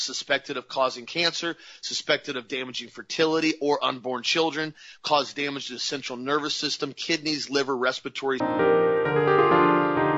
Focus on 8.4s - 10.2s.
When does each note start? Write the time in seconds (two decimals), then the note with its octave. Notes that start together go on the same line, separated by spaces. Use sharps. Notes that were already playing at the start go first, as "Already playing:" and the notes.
Already playing: A#2 F3 C4 D4 D#4
8.59 F3 G4 A#4
9.05 D3 A#4
9.16 G#4
9.27 G4
9.38 F4 G#4
9.51 F3 D4 F4
9.97 D3 D#4 G4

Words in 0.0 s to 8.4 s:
suspected of causing cancer, suspected of damaging fertility or unborn children, cause damage to the central nervous system, kidneys, liver, respiratory